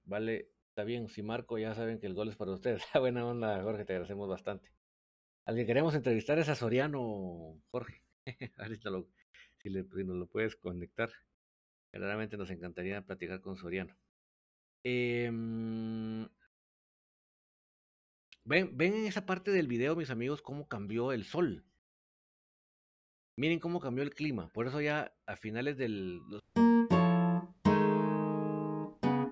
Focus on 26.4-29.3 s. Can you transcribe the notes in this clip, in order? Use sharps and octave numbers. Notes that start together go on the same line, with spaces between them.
A#3
F3 E4 A4 C#5
D#3 G#3 A3
C#3 B3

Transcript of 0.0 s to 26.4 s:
Vale, está bien, si marco ya saben que el gol es para ustedes. Buena onda, Jorge, te agradecemos bastante. Al que queremos entrevistar es a Soriano, Jorge. Ahorita si, nos lo puedes conectar. Claramente nos encantaría platicar con Soriano. Eh, Ven, ven en esa parte del video, mis amigos, cómo cambió el sol. Miren cómo cambió el clima. Por eso ya a finales del...